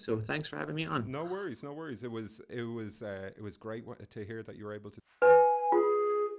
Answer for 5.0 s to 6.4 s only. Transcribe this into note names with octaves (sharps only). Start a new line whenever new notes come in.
B4 G#5
F4 G#4